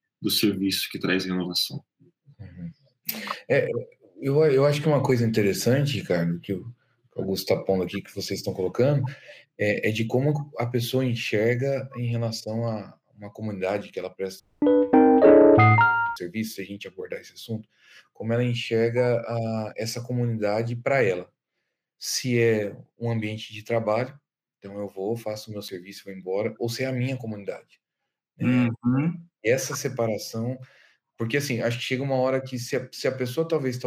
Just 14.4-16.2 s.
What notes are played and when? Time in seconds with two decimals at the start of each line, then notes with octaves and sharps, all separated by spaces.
14.62 D4 B4
14.93 C4 D#4 A#4 G5
15.22 D4 E4 G#4 A4 C#5 D#5
15.57 A2 F#5 D#6 C7
15.78 A#5 F6